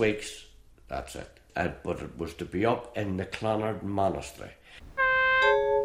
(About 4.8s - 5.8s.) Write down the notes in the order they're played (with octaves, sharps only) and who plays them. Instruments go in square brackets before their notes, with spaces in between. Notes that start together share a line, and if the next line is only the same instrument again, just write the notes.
[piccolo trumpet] C5
[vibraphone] G#4 C#5 A5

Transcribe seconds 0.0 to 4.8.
weeks, that's it. Uh, but it was to be up in the Clonard Monastery.